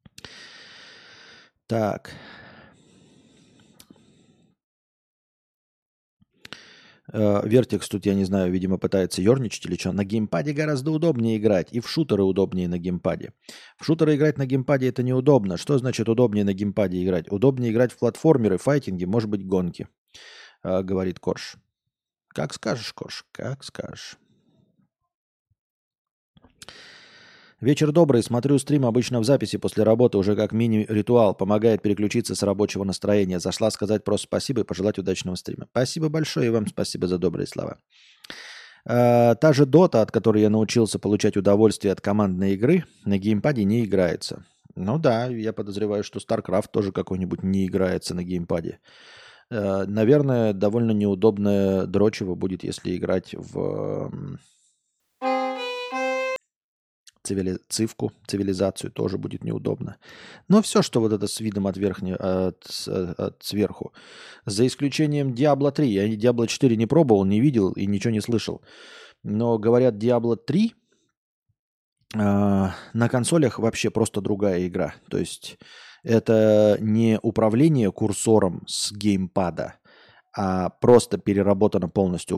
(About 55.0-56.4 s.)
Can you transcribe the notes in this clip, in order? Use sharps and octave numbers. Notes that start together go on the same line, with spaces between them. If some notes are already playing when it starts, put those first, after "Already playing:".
C4 G#4
B4
C4 C5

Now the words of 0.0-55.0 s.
Так. Вертекс тут, я не знаю, видимо, пытается ерничать или что. На геймпаде гораздо удобнее играть. И в шутеры удобнее на геймпаде. В шутеры играть на геймпаде это неудобно. Что значит удобнее на геймпаде играть? Удобнее играть в платформеры, файтинги, может быть, гонки. Э, говорит Корж. Как скажешь, Корж, как скажешь. Вечер добрый. Смотрю стрим обычно в записи после работы, уже как мини-ритуал. Помогает переключиться с рабочего настроения. Зашла сказать просто спасибо и пожелать удачного стрима. Спасибо большое и вам спасибо за добрые слова. Э, та же Дота, от которой я научился получать удовольствие от командной игры, на геймпаде не играется. Ну да, я подозреваю, что StarCraft тоже какой-нибудь не играется на геймпаде. Э, наверное, довольно неудобно дрочево будет, если играть в